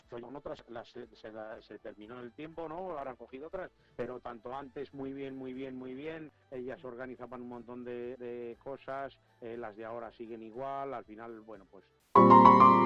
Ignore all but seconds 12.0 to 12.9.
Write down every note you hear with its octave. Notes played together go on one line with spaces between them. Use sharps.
A#2 G3 C4 B5 C#6
A#5 C6
B5 C#6
C6 D6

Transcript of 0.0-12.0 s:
otras las- se, la- se terminó el tiempo no ahora han cogido otras pero tanto antes muy bien muy bien muy bien ellas organizaban un montón de, de cosas eh, las de ahora siguen igual al final bueno pues